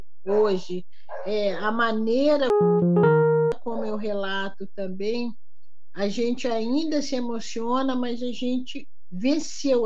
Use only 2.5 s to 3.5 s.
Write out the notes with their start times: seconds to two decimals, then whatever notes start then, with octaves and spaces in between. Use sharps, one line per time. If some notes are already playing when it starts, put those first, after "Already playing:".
Already playing: G#4
2.61 F3
2.82 F3
2.96 G#4
3.03 D#3 A#4
3.24 D#3